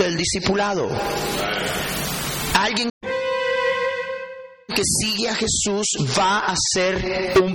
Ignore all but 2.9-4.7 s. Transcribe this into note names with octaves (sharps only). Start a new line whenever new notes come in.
B4 C5